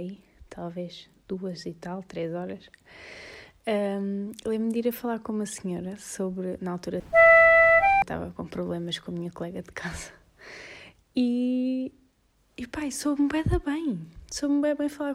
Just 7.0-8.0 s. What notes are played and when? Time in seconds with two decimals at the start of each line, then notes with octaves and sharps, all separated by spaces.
7.13 E5
7.81 G5